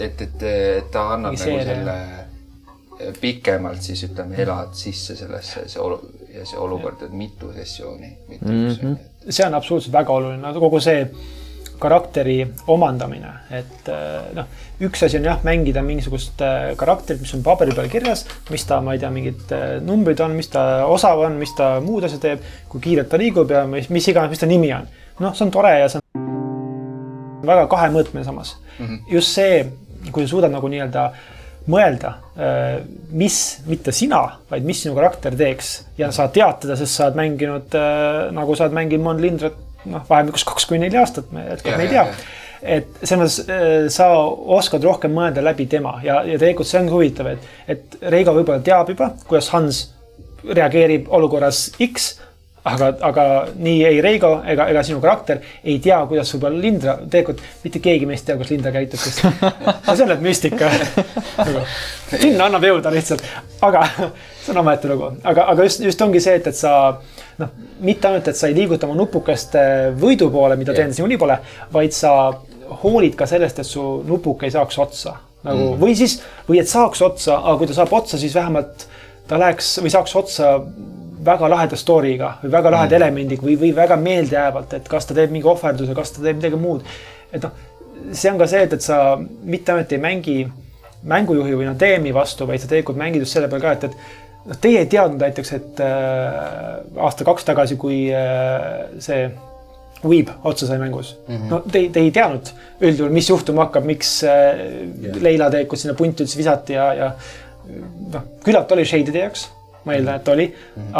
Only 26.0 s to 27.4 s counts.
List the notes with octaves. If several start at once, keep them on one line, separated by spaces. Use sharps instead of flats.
C3
C3
D3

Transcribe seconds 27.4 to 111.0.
on väga kahemõõtmeline samas mm. -hmm. just see, kui sa suudad nagu nii-öelda mõelda, äh, mis, mitte sina, vaid mis sinu karakter teeks ja saad teatada, sest sa oled mänginud äh, nagu sa oled mänginud Mon Lindrat noh, vahemikus kaks kuni neli aastat, me me ei tea. et selles mõttes äh, sa oskad rohkem mõelda läbi tema ja, ja tegelikult see ongi huvitav, et, et Reigo võib-olla teab juba, kuidas Hans reageerib olukorras X aga, aga nii ei Reigo ega, ega sinu karakter ei tea, kuidas võib-olla Lindra, tegelikult mitte keegi meist ei tea, kuidas Lindra käitub, sest see on nüüd müstika nagu, sinna annab jõuda lihtsalt, aga see on omaette lugu, aga, aga just, just ongi see, et, et sa noh, mitte ainult, et sa ei liiguta oma nupukest võidu poole, mida yeah. teenindus niikuinii pole, vaid sa hoolid ka sellest, et su nupuk ei saaks otsa nagu mm. või siis, või et saaks otsa, aga kui ta saab otsa, siis vähemalt ta läheks või saaks otsa väga laheda story'ga või väga laheda mm. elemendiga või, või väga meeldejäävalt, et kas ta teeb mingi ohverduse, kas ta teeb midagi muud. et noh, see on ka see, et, et sa mitte ainult ei mängi mängujuhi või noh, DM-i vastu, vaid sa tegelikult mängid just selle peale ka, et, et noh, teie ei teadnud näiteks, et äh, aasta-kaks tagasi, kui äh, see Weeb otsa sai mängus mm. -hmm. no te, te ei teadnud üldjuhul, mis juhtuma hakkab, miks äh, yeah. Leila teekud sinna punti üldse visati ja, ja noh, küllalt oli shade'i teie jaoks, ma eeldan, et oli mm, -hmm.